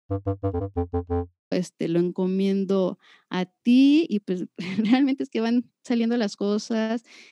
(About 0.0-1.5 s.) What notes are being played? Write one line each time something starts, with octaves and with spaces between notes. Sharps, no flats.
G2
G2
G2
F2
G2
F2
F2
F2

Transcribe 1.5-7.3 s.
este, lo encomiendo a ti y pues realmente es que van saliendo las cosas,